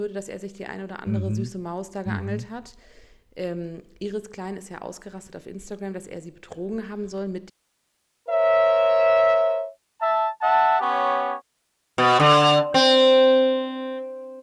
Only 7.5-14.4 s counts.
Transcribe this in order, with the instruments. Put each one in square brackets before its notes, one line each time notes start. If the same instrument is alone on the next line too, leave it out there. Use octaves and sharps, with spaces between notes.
[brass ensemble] A#4 C5 C#5 E5
[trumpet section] E5 A5
E5 F#5 A5
B3 C#4 G4 C#5
[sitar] B2
D3
C4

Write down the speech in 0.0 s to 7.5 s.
würde, dass er sich die eine oder andere Mhm. süße Maus da geangelt hat. Ähm, Iris Klein ist ja ausgerastet auf Instagram, dass er sie betrogen haben soll mit